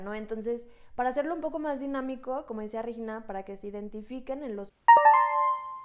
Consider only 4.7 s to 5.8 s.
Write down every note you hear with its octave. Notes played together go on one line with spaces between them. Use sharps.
A#5
D5
A5
C6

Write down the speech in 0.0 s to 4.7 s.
¿no? Entonces, para hacerlo un poco más dinámico, como decía Regina, para que se identifiquen en los